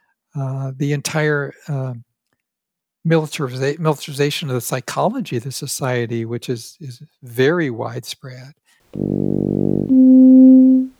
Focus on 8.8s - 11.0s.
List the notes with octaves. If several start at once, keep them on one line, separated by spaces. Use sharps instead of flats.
G1
C4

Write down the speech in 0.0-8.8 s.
uh, the entire uh, militariza- militarization of the psychology of the society, which is is very widespread,